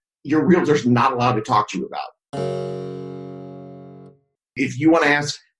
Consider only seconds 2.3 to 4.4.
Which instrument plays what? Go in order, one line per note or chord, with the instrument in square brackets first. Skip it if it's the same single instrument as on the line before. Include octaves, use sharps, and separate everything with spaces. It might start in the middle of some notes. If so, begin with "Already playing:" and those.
[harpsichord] F#2 C#3